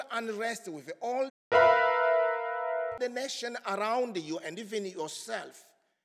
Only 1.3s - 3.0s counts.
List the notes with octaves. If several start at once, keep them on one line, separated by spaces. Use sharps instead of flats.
A#4 B4 E5 F5 B5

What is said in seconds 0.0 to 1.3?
unrest with all